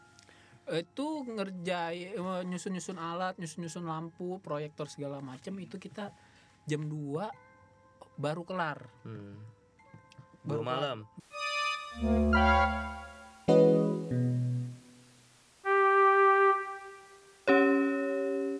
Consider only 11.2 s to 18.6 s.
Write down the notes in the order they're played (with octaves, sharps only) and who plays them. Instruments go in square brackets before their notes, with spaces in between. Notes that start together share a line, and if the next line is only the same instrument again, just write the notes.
[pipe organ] D5 D#6
[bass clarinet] D2 [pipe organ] A#3
[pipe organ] C#5 F5 [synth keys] G5 B5 F6
[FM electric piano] E3 G#3 C#4 F#4 B4 D#5
B2
[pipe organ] G4
[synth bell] C#4 G4 C#5